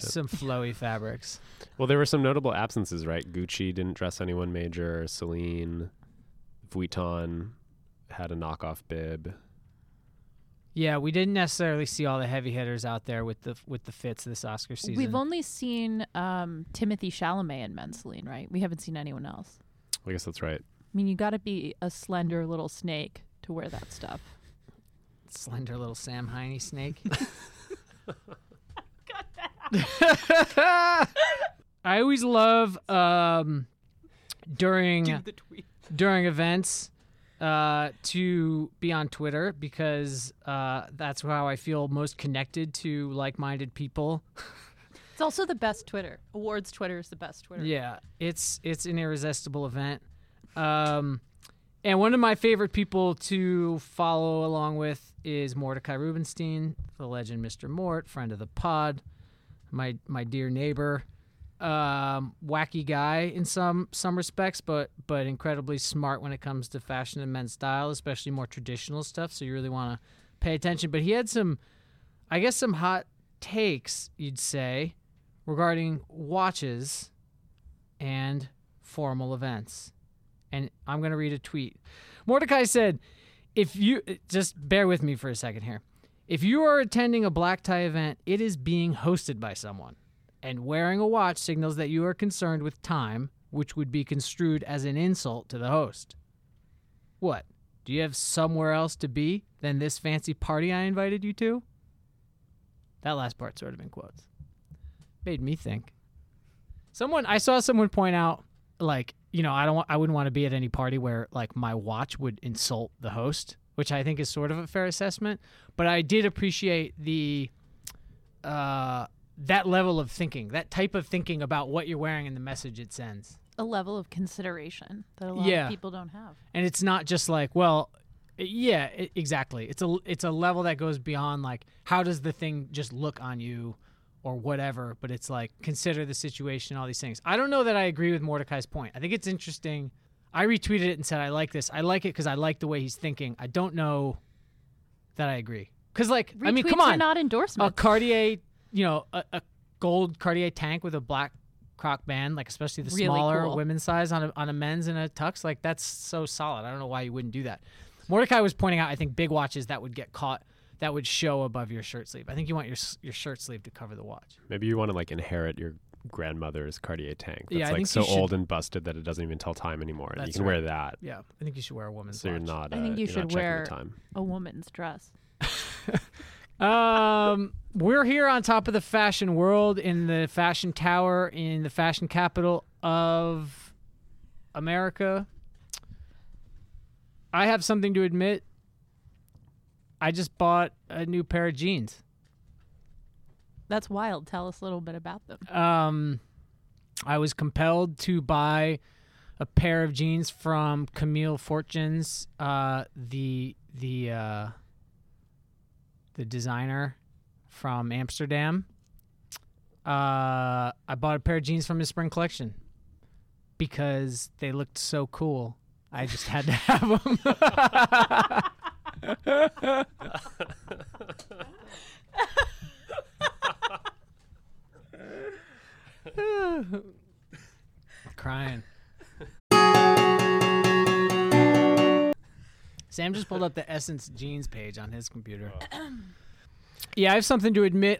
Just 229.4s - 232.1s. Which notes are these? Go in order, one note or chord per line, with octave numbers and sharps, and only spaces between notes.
F#3 G#4
F#3
F#3
F#3
F#3
F#3
F#3
F#3
B2 D4
F#3
F#3